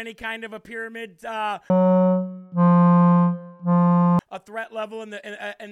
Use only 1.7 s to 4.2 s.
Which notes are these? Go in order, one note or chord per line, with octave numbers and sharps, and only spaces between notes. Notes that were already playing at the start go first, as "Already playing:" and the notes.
Already playing: F#3
F3
F3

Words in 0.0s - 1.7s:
any kind of a pyramid, uh,